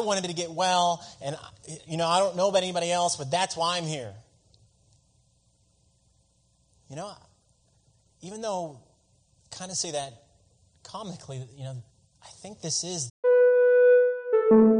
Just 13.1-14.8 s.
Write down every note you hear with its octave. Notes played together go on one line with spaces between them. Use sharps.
B4
A4
A3